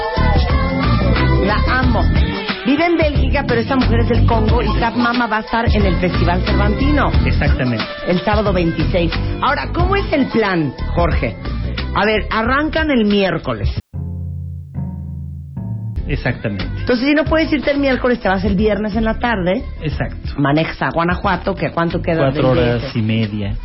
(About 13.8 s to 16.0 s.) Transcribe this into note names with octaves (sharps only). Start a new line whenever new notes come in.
F2 C#3 F3
E2 C#3 F#3
A#1 A2 F#3